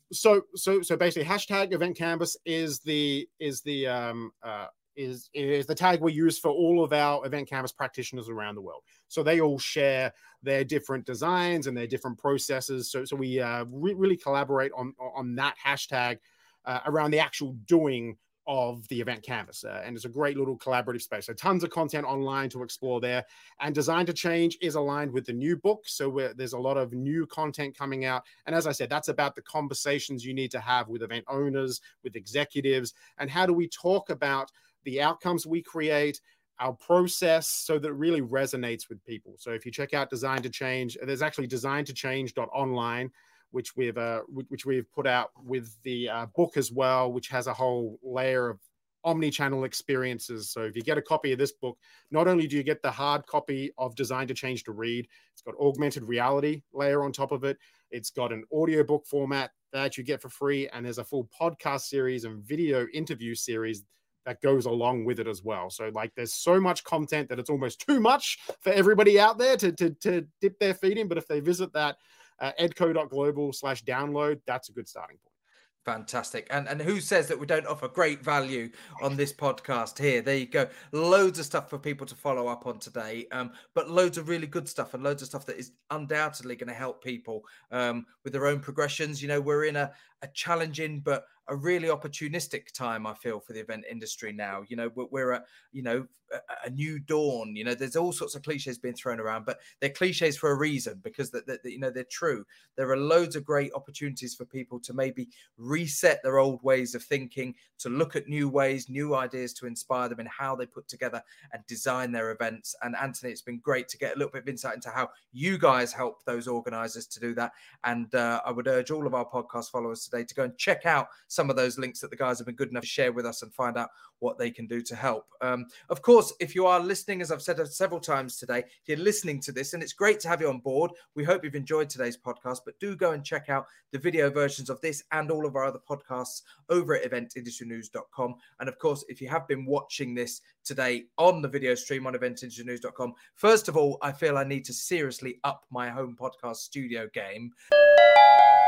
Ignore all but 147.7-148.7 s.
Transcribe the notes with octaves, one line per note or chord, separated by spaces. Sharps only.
D5
F5
G#5
F#5